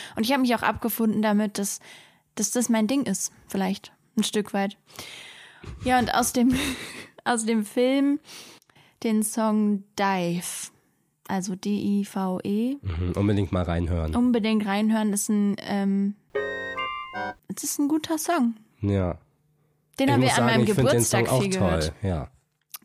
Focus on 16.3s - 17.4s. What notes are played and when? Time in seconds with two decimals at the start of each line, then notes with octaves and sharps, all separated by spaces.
16.35 F#2 G#4 C5 C#5 A#6
16.76 C6 D6 C7 F7
17.14 G#2 G3 F#5 G6